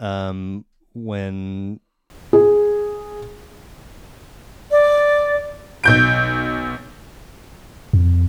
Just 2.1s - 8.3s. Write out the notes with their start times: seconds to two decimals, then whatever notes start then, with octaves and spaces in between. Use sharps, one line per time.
2.33 G#4
4.71 D5
5.84 B1 G6 D7
7.93 F2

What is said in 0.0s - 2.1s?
Um, when